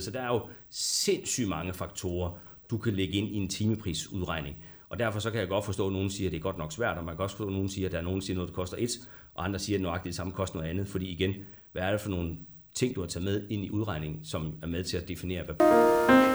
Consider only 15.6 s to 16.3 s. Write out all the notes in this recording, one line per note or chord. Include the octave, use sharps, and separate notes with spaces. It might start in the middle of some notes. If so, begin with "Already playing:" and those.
Already playing: D#4 F4
A#3
C4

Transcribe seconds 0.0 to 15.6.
Så der er jo sindssygt mange faktorer, du kan lægge ind i en timeprisudregning. Og derfor så kan jeg godt forstå, at nogen siger, at det er godt nok svært, og man kan også forstå, at nogen siger, at der er nogen, der siger noget, der koster et, og andre siger, at nøjagtigt det samme koster noget andet. Fordi igen, hvad er det for nogle ting, du har taget med ind i udregningen, som er med til at definere, hvad,